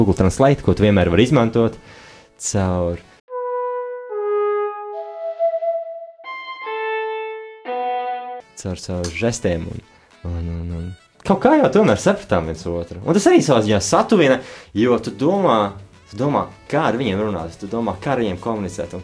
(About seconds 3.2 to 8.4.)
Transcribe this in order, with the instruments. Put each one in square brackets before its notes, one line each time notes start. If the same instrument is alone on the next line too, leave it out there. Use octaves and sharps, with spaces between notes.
[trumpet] B4
G#4
[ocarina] E5
[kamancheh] C6
A4
B3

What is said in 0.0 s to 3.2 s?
Google Translate, ko tu vienmēr vari izmantot, caur,